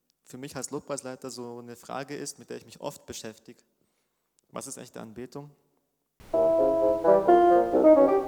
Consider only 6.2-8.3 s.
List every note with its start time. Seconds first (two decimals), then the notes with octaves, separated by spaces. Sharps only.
6.34 D#2 E4
6.57 C#3 F3
6.80 G#2
7.03 E3 G3
7.26 C2 F4
7.49 A#2 F3
7.73 C2
7.84 D#4
7.96 B2 F#3 C#4
8.08 G4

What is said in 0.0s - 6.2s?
für mich als Lobpreisleiter so eine Frage ist, mit der ich mich oft beschäftige. Was ist echte Anbetung?